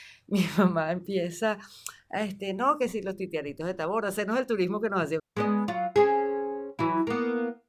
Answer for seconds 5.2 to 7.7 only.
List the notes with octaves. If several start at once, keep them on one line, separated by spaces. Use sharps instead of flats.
G#3 B3 D#5
F#3 F4
C4 C#4 G#4
E3 F#3 E4
A#3 B3